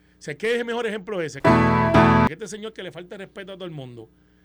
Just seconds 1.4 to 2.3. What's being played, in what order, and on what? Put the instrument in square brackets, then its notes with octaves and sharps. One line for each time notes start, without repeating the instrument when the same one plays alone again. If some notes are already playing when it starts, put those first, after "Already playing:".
[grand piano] E2 B2 A3 [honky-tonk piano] E4
[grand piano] E2 B2 A3 [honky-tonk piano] E4